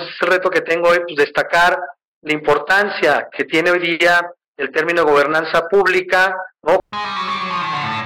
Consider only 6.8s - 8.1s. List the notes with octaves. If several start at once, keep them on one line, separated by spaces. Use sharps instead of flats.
G#3
G3
F#3
G3
F#3
F3
D#3
D3
A2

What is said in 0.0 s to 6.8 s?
Ese es el reto que tengo hoy, pues destacar la importancia que tiene hoy día el término gobernanza pública, ¿no?